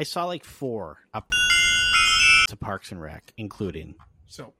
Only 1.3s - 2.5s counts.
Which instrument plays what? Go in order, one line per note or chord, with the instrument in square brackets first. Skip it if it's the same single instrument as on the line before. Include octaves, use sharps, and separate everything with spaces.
[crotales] F#6 F7
F6 C7 F7 F#7
E6 F6 C7 C#7 D#7
E6 G7
C#7 D7 E7